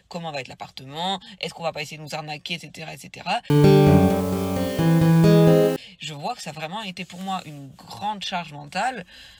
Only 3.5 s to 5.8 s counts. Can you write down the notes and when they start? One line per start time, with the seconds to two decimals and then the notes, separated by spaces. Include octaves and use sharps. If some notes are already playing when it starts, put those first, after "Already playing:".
Already playing: D3
3.64 G3
3.87 F#2
4.10 F#2
4.32 G3
4.56 C4
4.79 E3
5.01 E3
5.24 G#3
5.47 C4